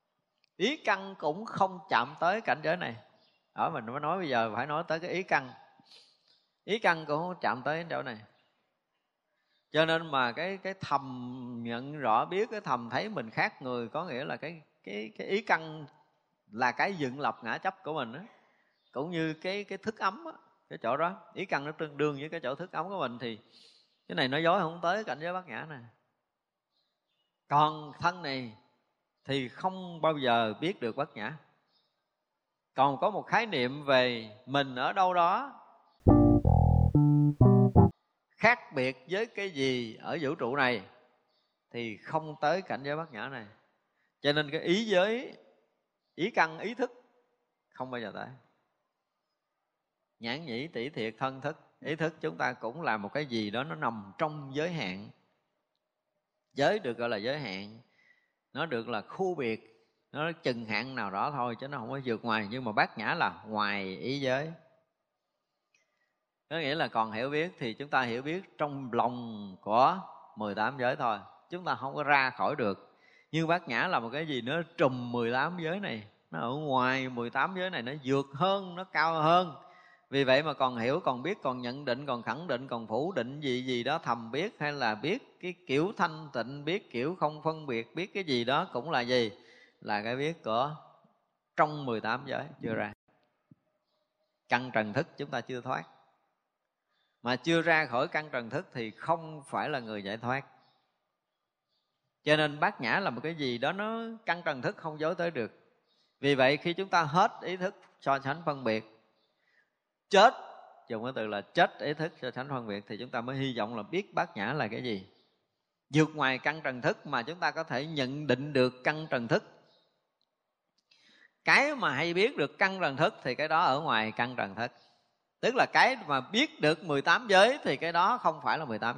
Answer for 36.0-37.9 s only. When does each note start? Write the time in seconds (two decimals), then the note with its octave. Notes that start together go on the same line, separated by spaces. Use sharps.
36.07 G1 A#2 D3 D4
36.45 E1
36.95 D3
37.41 B2 G3
37.75 F#2 A#2 E3 G3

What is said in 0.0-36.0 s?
ý căn cũng không chạm tới cảnh giới này. Ở mình mới nói bây giờ phải nói tới cái ý căn. Ý căn cũng không chạm tới chỗ này. Cho nên mà cái cái thầm nhận rõ biết cái thầm thấy mình khác người có nghĩa là cái cái cái ý căn là cái dựng lập ngã chấp của mình đó. cũng như cái cái thức ấm đó, cái chỗ đó. Ý căn nó tương đương với cái chỗ thức ấm của mình thì cái này nó dối không tới cảnh giới bát nhã này. Còn thân này thì không bao giờ biết được bát nhã. Còn có một khái niệm về mình ở đâu đó